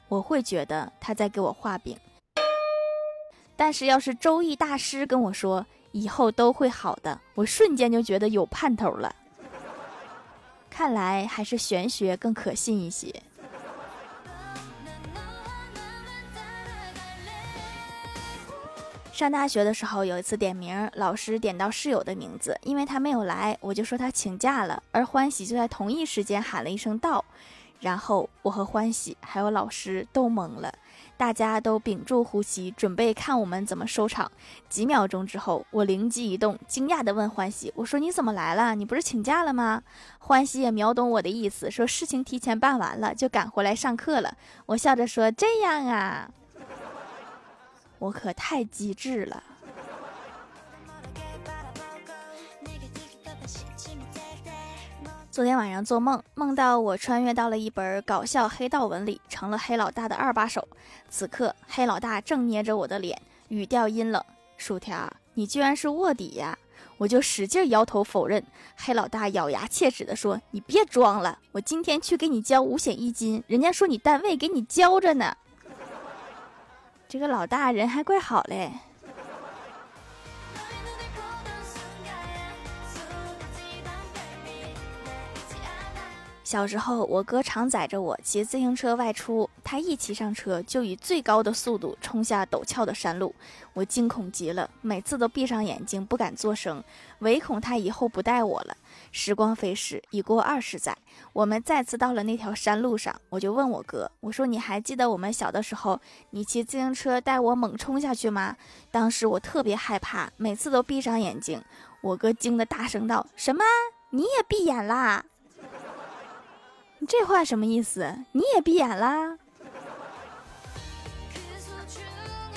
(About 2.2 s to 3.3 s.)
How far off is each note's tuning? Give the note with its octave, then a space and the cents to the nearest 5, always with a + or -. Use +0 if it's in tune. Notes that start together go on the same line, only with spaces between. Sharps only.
D#5 -40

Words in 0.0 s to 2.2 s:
我会觉得他在给我画饼；